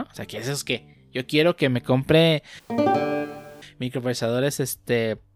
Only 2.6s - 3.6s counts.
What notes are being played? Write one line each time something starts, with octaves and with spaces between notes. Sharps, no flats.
A#3
D4
G4
D3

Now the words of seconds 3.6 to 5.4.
microprocesadores, este,